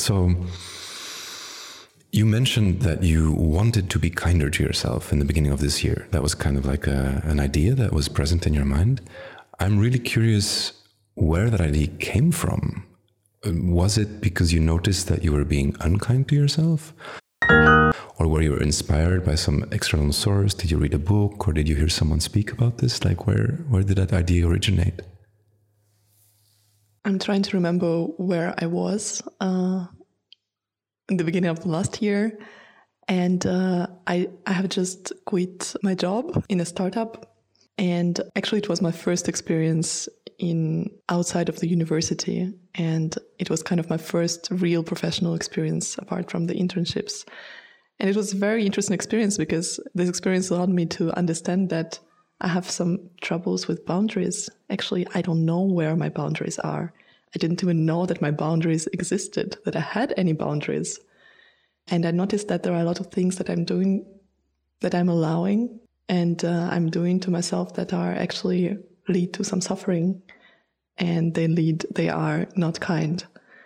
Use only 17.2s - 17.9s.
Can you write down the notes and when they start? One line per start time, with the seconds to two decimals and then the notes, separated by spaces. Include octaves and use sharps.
17.42 A#6
17.49 D#2 D#3 F6 G#6
17.66 D#6 F#6